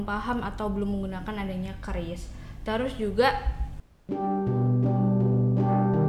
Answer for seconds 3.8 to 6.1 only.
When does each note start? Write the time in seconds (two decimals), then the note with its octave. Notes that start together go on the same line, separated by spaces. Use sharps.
4.09 G3 D4 G4
4.47 B2
4.83 G3 D4 G4
5.20 B2
5.57 G3 D4 G4
5.94 D#3